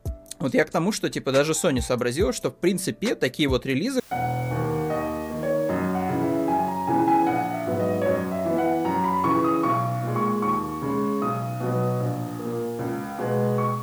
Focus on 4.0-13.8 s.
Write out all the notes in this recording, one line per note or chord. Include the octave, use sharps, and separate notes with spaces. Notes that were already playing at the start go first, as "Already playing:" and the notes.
E1 F#5
D#2 D#3 A#3
D#2 D#5
D#3 A#3
C#5
F#2 D#5
F#5
C#3 E3
E5
F#2 G#5
A#5
C#3 E3 B3 G#5
G#5
A#1 F#5
E5
G#2 F#3 B3
D#5
C#5
F#2 D#5
E5
E3 B3
F#5
F#2 A#5
B5
C#3 E3 C#6
D#6
B1 C#6
A#2 G#3
C#6
D#2 C#6
C#3 G#3
B1 D#6
B2 F#3 B3
A#1
A#3
A#2
C#2
B2 G#3 B3
C#6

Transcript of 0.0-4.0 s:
Вот я к тому, что, типа, даже Sony сообразила, что, в принципе, такие вот релизы